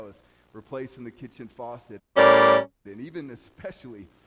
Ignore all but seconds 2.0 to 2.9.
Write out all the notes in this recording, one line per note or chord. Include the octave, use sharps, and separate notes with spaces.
A2 G3 C#4 A#4 D5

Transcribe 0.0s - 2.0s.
I was replacing the kitchen faucet.